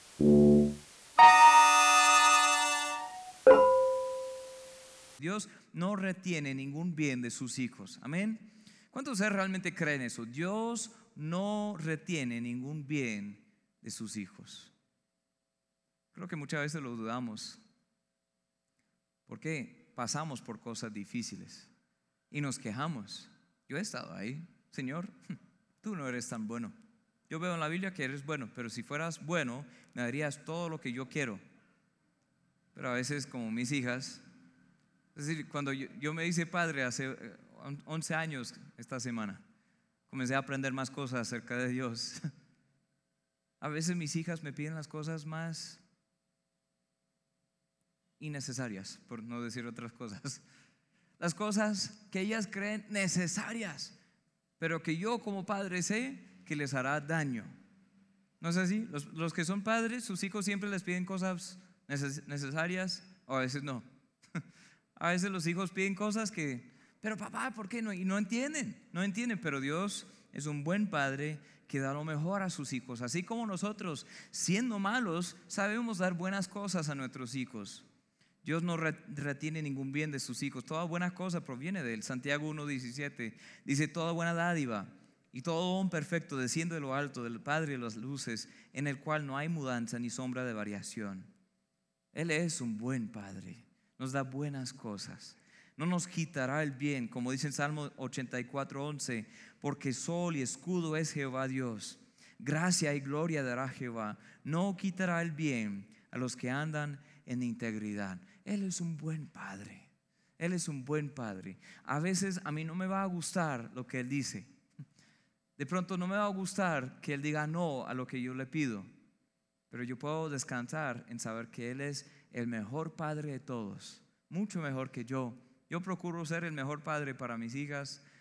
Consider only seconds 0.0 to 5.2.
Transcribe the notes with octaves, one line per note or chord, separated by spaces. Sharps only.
D2
D4 F#5 A#5 D#6
C5 B5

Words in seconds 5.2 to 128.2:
Dios no retiene ningún bien de sus hijos. Amén. ¿Cuántos de ustedes realmente creen eso? Dios no retiene ningún bien de sus hijos. Creo que muchas veces lo dudamos. ¿Por qué? pasamos por cosas difíciles y nos quejamos. Yo he estado ahí, Señor, tú no eres tan bueno. Yo veo en la Biblia que eres bueno, pero si fueras bueno, me darías todo lo que yo quiero. Pero a veces, como mis hijas, es decir, cuando yo, me hice padre hace 11 eh, años esta semana, comencé a aprender más cosas acerca de Dios. A veces mis hijas me piden las cosas más innecesarias, por no decir otras cosas. Las cosas que ellas creen necesarias, pero que yo como padre sé que les hará daño. ¿No es así? Los, que son padres, sus hijos siempre les piden cosas necesarias o a veces no. A veces los hijos piden cosas que, pero papá, ¿por qué no? Y no entienden, no entienden, pero Dios es un buen padre que da lo mejor a sus hijos, así como nosotros, siendo malos, sabemos dar buenas cosas a nuestros hijos. Dios no retiene ningún bien de sus hijos. Toda buena cosa proviene de él. Santiago 1.17 dice, toda buena dádiva y todo don perfecto desciende de lo alto del Padre de las luces, en el cual no hay mudanza ni sombra de variación. Él es un buen Padre, nos da buenas cosas. No nos quitará el bien, como dice en Salmo 84.11, porque sol y escudo es Jehová Dios. Gracia y gloria dará Jehová. No quitará el bien a los que andan en integridad. Él es un buen padre. Él es un buen padre. A veces a mí no me va a gustar lo que Él dice. De pronto no me va a gustar que Él diga no a lo que yo le pido. Pero yo puedo descansar en saber que Él es el mejor padre de todos. Mucho mejor que yo. Yo procuro ser el mejor padre para mis hijas,